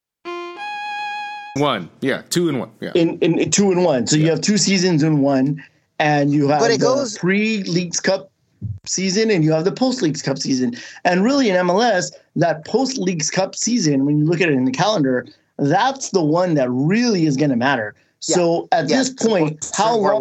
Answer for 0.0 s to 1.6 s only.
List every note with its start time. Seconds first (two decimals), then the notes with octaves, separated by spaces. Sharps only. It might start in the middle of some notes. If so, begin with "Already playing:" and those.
0.25 F4
0.58 G#5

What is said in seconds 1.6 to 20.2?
in one, yeah, two in one, yeah. in, in, in two and one. So you have two seasons in one, and you have But it the goes- pre Leagues Cup season and you have the post Leagues Cup season. And really in MLS, that post Leagues Cup season, when you look at it in the calendar, that's the one that really is going to matter. So at Yeah, this point, most how long?